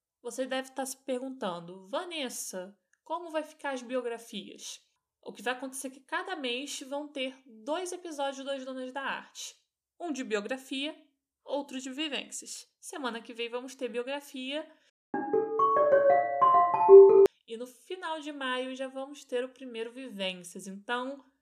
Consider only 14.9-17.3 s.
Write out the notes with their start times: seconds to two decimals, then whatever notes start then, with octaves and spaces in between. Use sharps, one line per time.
15.14 D4
15.33 A4
15.59 C#6
15.76 D5
15.92 C#5
16.10 F5
16.42 C6
16.54 F5
16.74 A5
16.88 G4
17.09 A4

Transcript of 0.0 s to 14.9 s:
você deve estar se perguntando, Vanessa, como vai ficar as biografias? O que vai acontecer é que cada mês vão ter dois episódios das Donas da Arte. Um de biografia, outro de vivências. Semana que vem vamos ter biografia